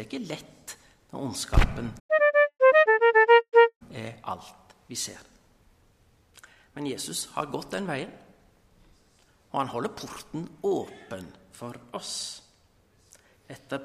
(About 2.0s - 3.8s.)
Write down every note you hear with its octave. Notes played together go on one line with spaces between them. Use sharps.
D#5
D5
D5
C5
D#5
A4
A#4
A4
A#4
A#4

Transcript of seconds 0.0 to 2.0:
er ikke lett når ondskapen